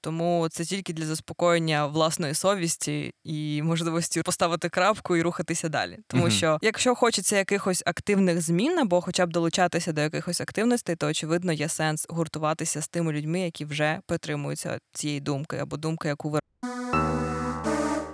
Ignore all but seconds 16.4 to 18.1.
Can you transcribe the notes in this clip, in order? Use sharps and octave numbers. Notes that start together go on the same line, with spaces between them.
B3
D#2 E6 E7
A3 D4 D#4